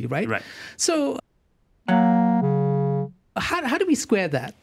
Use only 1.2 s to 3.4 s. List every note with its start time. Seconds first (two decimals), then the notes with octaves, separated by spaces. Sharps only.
1.88 F#3 A#3 F#5
2.42 C#3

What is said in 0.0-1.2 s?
right? Right. So